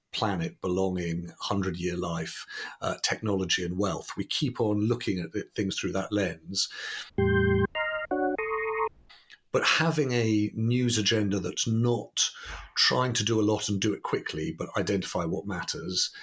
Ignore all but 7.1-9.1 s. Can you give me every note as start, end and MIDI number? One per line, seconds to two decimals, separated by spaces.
7.18 7.65 40
7.18 7.65 45
7.18 7.65 55
7.18 7.65 67
7.18 7.65 84
7.18 7.65 91
7.75 8.05 75
7.75 8.05 82
7.75 8.05 84
7.75 8.05 89
8.11 8.35 62
8.11 8.35 66
8.11 8.35 73
8.11 8.35 78
8.38 8.87 69
8.38 8.87 82
8.38 8.87 84
8.38 8.87 85
8.38 8.87 87